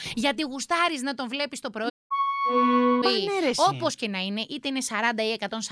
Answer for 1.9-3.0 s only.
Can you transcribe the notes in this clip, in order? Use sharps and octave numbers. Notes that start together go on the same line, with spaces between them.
C#6
B3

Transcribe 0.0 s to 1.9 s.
Γιατί γουστάρεις να τον βλέπεις το πρωί.